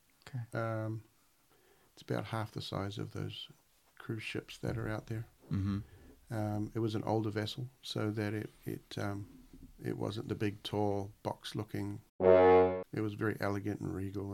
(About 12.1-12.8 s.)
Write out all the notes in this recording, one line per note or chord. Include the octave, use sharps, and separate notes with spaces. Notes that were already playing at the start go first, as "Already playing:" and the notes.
F#2